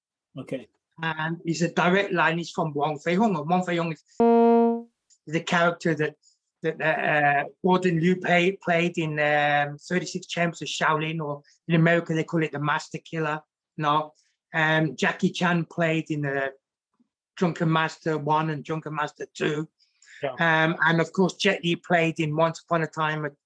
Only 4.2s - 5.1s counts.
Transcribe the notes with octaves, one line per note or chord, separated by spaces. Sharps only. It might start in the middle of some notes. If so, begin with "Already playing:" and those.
Already playing: A#3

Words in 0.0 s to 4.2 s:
Okay. And he's a direct line. He's from Wong Fei Hung. Wong Fei Hung is,